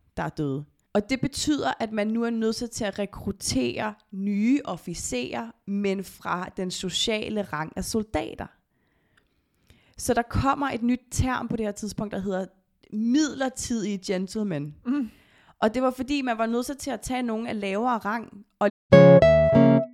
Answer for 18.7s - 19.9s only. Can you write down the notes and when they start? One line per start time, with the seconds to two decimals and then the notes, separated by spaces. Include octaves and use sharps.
18.92 C#3 F3 G#3 C#4 C#5
19.22 D#2 E5
19.52 C#3 F3 A#3 C#4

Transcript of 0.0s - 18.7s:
der er døde. Og det betyder, at man nu er nødt til at rekruttere nye officerer, men fra den sociale rang af soldater. Så der kommer et nyt term på det her tidspunkt, der hedder midlertidige gentlemen. Mm. Og det var fordi, man var nødt til at tage nogen af lavere rang, og